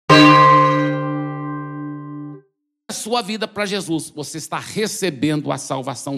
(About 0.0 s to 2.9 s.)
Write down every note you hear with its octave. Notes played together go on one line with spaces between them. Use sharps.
D3 G4 C5